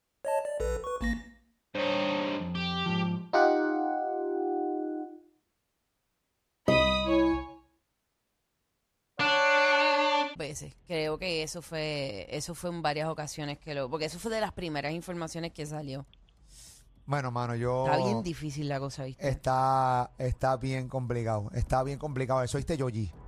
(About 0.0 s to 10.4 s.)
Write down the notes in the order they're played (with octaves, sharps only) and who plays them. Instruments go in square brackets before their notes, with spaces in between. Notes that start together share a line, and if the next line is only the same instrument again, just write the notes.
[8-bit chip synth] C#5 D#5 A5
D5
A#1 A4 B4
B4 C#6
A1 A#3 A#6
[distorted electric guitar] G2 D#4 [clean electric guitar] C5 C#5
[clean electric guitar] F2
[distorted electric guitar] G4
[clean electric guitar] G#2 F3
[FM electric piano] D#4 F4 G4 F#5
[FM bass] C2 [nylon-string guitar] D#5 [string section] B5 D#6 B6
[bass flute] E4 [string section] C#5 G#5
[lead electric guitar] D4 [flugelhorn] C#5 [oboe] F#5